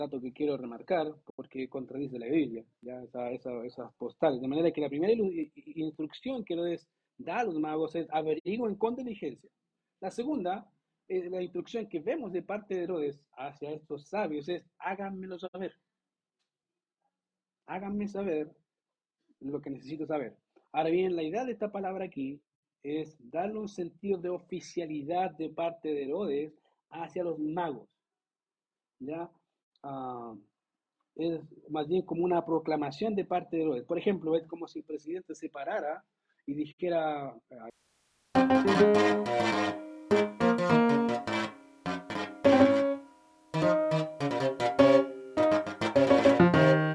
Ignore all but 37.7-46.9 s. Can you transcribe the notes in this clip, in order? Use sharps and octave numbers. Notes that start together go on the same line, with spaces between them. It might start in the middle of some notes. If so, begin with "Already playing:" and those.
F2 C4
C4
G2
G3
G2
F2
G#3
G2
A#2
G#2
G2
G#2 G#3
F3 A#3
F3
D#3 A#3
C#3
A#2
G#2
F2
G#2
G2
G#2 C#4
C4
C#4
D#3
F3 D#4
D#3
C#3
A#2
C3
A#2
C3 C#4
A#2 D#4
G2
G2
G#2
C3 C#4
A#2 C#4
G#2
C#4
A#2
F3
C3 D#3